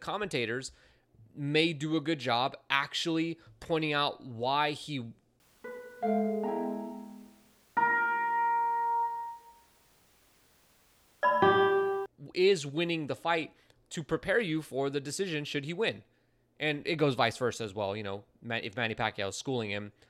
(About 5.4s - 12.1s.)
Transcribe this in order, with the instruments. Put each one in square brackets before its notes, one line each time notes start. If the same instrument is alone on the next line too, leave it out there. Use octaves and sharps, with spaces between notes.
[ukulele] B4
[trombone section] G#3 [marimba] A4 E5 [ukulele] F5
[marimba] B3 [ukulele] E4 G5 A#5
[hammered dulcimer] A#4
[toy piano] D5 B5
[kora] G4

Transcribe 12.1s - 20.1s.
is winning the fight to prepare you for the decision should he win. And it goes vice versa as well. You know, if Manny Pacquiao is schooling him,